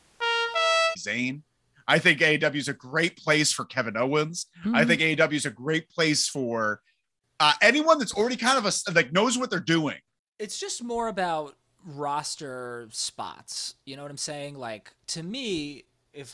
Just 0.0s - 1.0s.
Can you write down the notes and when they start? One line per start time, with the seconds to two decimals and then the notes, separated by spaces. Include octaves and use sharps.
0.21 A#4
0.55 E5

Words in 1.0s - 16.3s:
Zayn. I think AEW is a great place for Kevin Owens. I think AEW is a great place for uh, anyone that's already kind of a like knows what they're doing. it's just more about roster spots you know what i'm saying like to me if